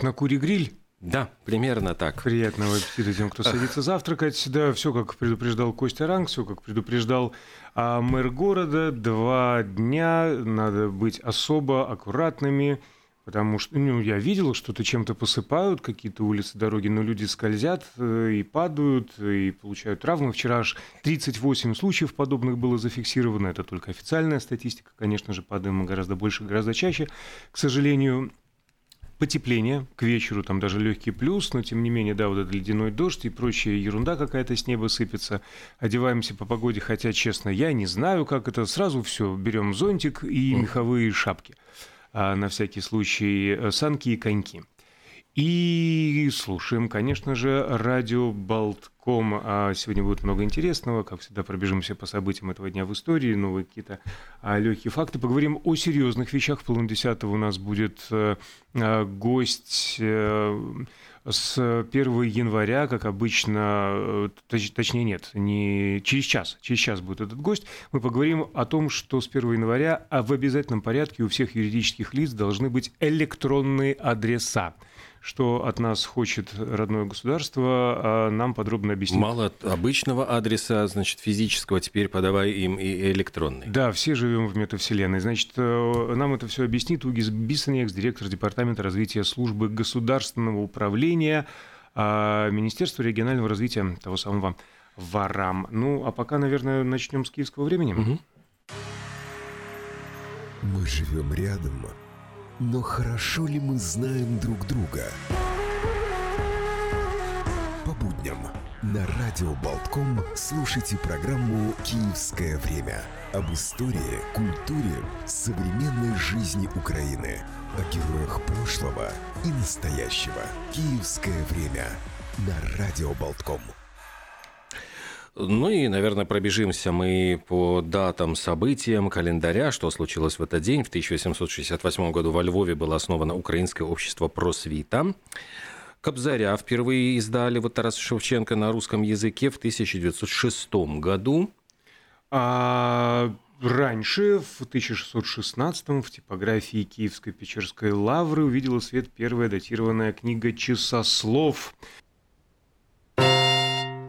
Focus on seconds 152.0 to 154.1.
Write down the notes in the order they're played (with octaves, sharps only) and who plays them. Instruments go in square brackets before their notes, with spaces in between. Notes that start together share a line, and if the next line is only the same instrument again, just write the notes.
[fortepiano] C3 [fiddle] F5 A#5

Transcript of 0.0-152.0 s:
на куре гриль? Да, примерно так. Приятного аппетита тем, кто садится завтракать. Да, все как предупреждал Костя Ранг, все как предупреждал а мэр города. Два дня надо быть особо аккуратными, потому что ну, я видел, что-то чем-то посыпают, какие-то улицы, дороги, но люди скользят э, и падают, и получают травмы. Вчера аж 38 случаев подобных было зафиксировано. Это только официальная статистика. Конечно же, падаем мы гораздо больше, гораздо чаще. К сожалению, потепление к вечеру, там даже легкий плюс, но тем не менее, да, вот этот ледяной дождь и прочая ерунда какая-то с неба сыпется. Одеваемся по погоде, хотя, честно, я не знаю, как это. Сразу все, берем зонтик и меховые шапки. А на всякий случай э, санки и коньки. И слушаем, конечно же, радио Болтком. А сегодня будет много интересного. Как всегда, пробежимся по событиям этого дня в истории, новые какие-то а, легкие факты. Поговорим о серьезных вещах. В половине десятого у нас будет э, а, гость э, с 1 января, как обычно, э, точ, точнее нет, не через час, через час будет этот гость, мы поговорим о том, что с 1 января а в обязательном порядке у всех юридических лиц должны быть электронные адреса что от нас хочет родное государство, а нам подробно объяснить. Мало обычного адреса, значит, физического, теперь подавай им и электронный. Да, все живем в метавселенной. Значит, э, нам это все объяснит Угис Бисанекс, директор Департамента развития службы государственного управления а, Министерства регионального развития того самого ВАРАМ. Ну, а пока, наверное, начнем с киевского времени. Угу. Мы живем рядом, но хорошо ли мы знаем друг друга? По будням на Радио Болтком слушайте программу «Киевское время» об истории, культуре, современной жизни Украины, о героях прошлого и настоящего. «Киевское время» на Радио Болтком. Ну и, наверное, пробежимся мы по датам, событиям календаря, что случилось в этот день. В 1868 году во Львове было основано Украинское общество просвита. Кобзаря впервые издали вот Тарас Шевченко на русском языке в 1906 году. А раньше, в 1616 в типографии Киевской Печерской лавры увидела свет первая датированная книга «Часослов»,